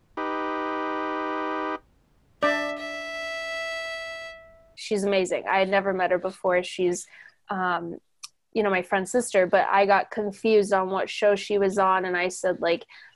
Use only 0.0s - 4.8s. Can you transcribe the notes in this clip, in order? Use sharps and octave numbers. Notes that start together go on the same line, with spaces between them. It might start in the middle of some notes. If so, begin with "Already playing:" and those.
D#4 G4 B4
D4 D5 E5
E5